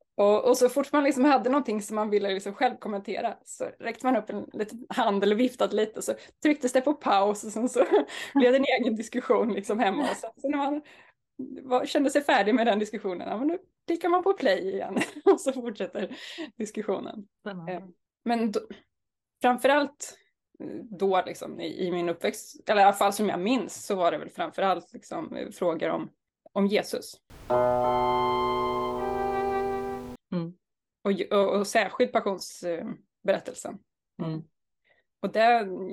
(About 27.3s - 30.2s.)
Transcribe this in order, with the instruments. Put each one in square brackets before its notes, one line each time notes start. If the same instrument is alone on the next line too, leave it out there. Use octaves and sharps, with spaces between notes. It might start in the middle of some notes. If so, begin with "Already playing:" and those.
[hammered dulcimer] B2 B3 C6
[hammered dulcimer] A4 [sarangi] C6
[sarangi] G4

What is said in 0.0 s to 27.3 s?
Och, och så fort man liksom hade någonting som man ville liksom själv kommentera så räckte man upp en liten hand eller viftade lite och så trycktes det på paus och sen så blev det en egen diskussion liksom hemma. Och sen, så när man var, kände sig färdig med den diskussionen, ja, men nu klickar man på play igen och så fortsätter diskussionen. Eh, Men då, framförallt eh, då liksom i, i min uppväxt, eller i alla fall som jag minns, så var det väl framförallt liksom eh, frågor om, om Jesus.